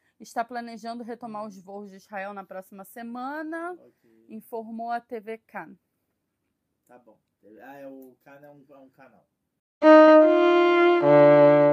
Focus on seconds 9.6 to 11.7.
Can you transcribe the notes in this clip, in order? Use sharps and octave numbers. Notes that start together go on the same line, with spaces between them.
D#4
F4
D3